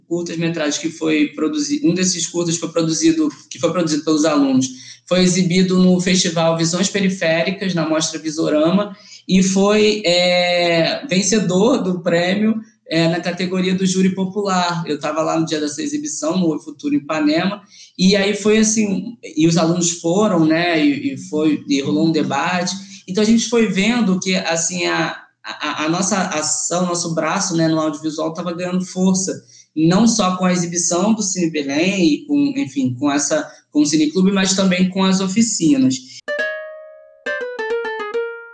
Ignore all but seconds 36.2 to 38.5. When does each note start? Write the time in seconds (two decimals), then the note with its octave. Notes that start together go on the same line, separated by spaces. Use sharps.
36.28 D5
36.39 C#5 D#5
37.26 C5 D5
37.41 B4
37.59 A4
37.70 A#4
37.85 A4
37.99 G#4
38.14 A#4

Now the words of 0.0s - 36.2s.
curtas metragens que foi produzido, um desses curtas foi produzido, que foi produzido pelos alunos, foi exibido no Festival Visões Periféricas, na Mostra Visorama, e foi é, vencedor do prêmio é, na categoria do júri popular. Eu estava lá no dia dessa exibição, no Futuro Ipanema, e aí foi assim, e os alunos foram, né, e, e foi, e rolou um debate. Então a gente foi vendo que assim a, a, a nossa ação, nosso braço, né, no audiovisual estava ganhando força, não só com a exibição do Cine Belém e com, enfim, com essa com o Cine Clube, mas também com as oficinas.